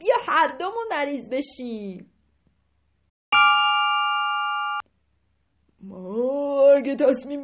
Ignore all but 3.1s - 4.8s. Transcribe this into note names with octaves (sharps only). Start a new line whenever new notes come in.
G#5 D6 F6 D7 F7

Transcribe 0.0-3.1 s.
بیا هر دومون مریض بشیم